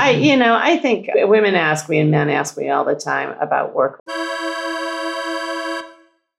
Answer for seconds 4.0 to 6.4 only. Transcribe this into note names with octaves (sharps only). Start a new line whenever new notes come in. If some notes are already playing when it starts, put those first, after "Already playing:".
E4 C#5 G6